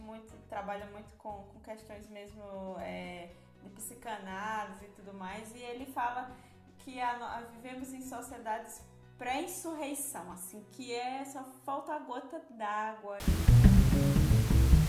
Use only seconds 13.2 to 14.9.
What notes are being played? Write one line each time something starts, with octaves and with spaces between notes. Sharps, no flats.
E2
B2
G3
C3
C#3
D#2
A2
C2
D#3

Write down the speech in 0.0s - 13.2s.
muito, trabalha muito com, com questões mesmo é, de psicanálise e tudo mais. E ele fala que a, a, vivemos em sociedades pré-insurreição, assim, que é só falta a gota d'água,